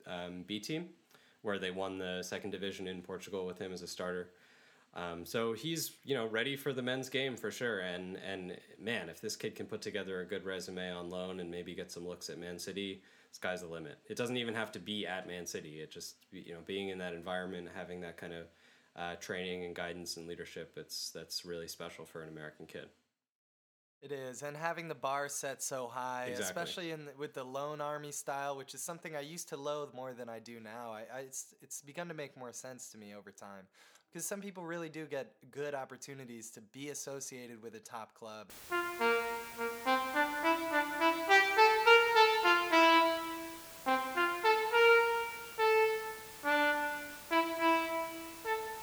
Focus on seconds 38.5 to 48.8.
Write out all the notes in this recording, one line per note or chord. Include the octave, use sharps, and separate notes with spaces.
F4
A#3
A#3
C4
D4
E4
D4
E4
G4
A4
A#4
A4
F4
E4
C4
F4
A4
A#4
A4
D4
E4
E4
A4